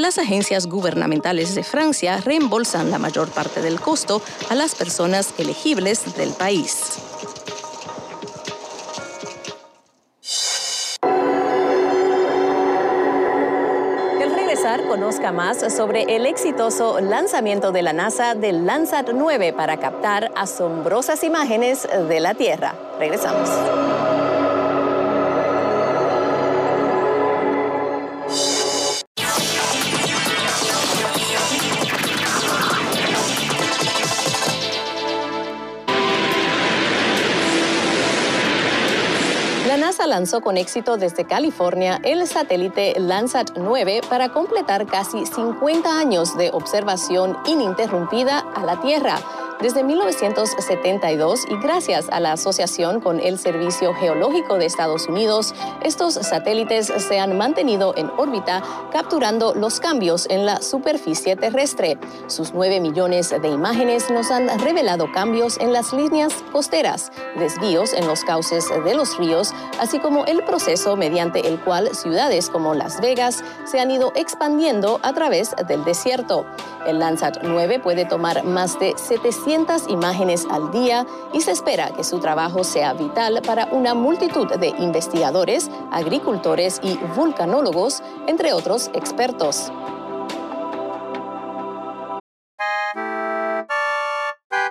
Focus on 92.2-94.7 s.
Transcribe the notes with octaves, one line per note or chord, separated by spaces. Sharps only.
D#5 G#5 C6
A3 E4 G4
D5 A5 C#6 F6
G4 B4 G5 G#5 C6 G6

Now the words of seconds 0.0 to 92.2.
las agencias gubernamentales de Francia reembolsan la mayor parte del costo a las personas elegibles del país. Conozca más sobre el exitoso lanzamiento de la NASA del Landsat 9 para captar asombrosas imágenes de la Tierra. Regresamos. Lanzó con éxito desde California. El satélite Landsat 9 para completar casi 50 años de observación ininterrumpida a la Tierra desde 1972 y gracias a la asociación con el Servicio Geológico de Estados Unidos, estos satélites se han mantenido en órbita capturando los cambios en la superficie terrestre. Sus 9 millones de imágenes nos han revelado cambios en las líneas costeras, desvíos en los cauces de los ríos, así como el proceso mediante el cual ciudades como Las Vegas se han ido expandiendo a través del desierto. El Landsat 9 puede tomar más de 700 imágenes al día y se espera que su trabajo sea vital para una multitud de investigadores, agricultores y vulcanólogos, entre otros expertos.